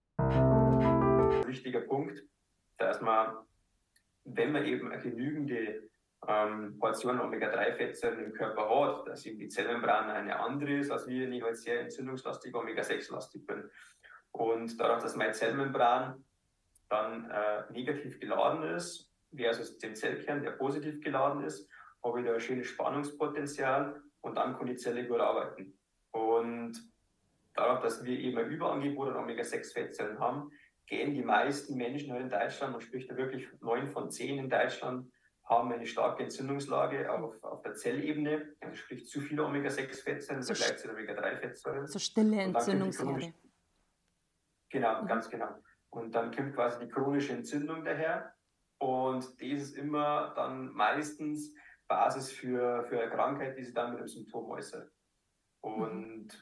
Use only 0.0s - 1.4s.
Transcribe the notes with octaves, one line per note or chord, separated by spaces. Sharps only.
C2
C3
A3
C3
E4
G4
A4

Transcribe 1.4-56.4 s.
wichtiger Punkt, dass man, wenn man eben eine genügende ähm, Portion Omega-3-Fettsäuren im Körper hat, dass eben die Zellmembran eine andere ist, als wie ich halt sehr entzündungslastig Omega-6-lastig bin. Und dadurch, dass meine Zellmembran dann äh, negativ geladen ist, versus den Zellkern, der positiv geladen ist, habe ich da ein schönes Spannungspotenzial und dann kann die Zelle gut arbeiten. Und dadurch, dass wir eben ein Überangebot an Omega-6-Fettsäuren haben, gehen die meisten Menschen in Deutschland, man spricht da wirklich neun von zehn in Deutschland, haben eine starke Entzündungslage auf, auf der Zellebene, also sprich zu viele Omega-6-Fettsäuren im Vergleich zu Omega-3-Fettsäuren. So stille Entzündungslage. Genau, mhm. ganz genau. Und dann kommt quasi die chronische Entzündung daher. Und das ist immer dann meistens Basis für, für eine Krankheit, die sich dann mit einem Symptom äußert. Und